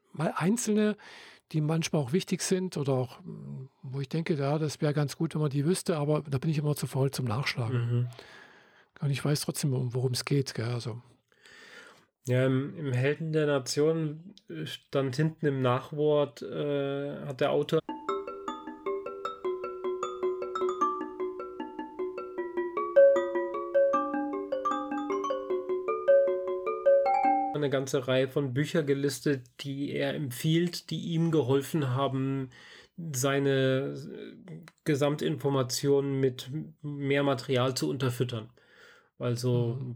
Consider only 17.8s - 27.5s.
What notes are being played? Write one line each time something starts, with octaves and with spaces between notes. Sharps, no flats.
D#4
G4 E6
B4
D#4 D#6
D#4
G4
B4
B4 E6
F#4
B4
F#4
B4 D#6
F#4
B4
E6
F#4
D#6
D#4 D6
D#4
F#4
B4
D#4
D#4
F#4
B4
F4
F4
G#4
C#5
F4 D#6
F4
G#4
C#5
D4 D6
D4
G4
C5
D6
D4 D#6
D4
D#6
G4 C6
C#6
C5
F#4
F#4
A4
C#5
F#4
F#4
A4
C#5
B4 G5
G#5
D4 G5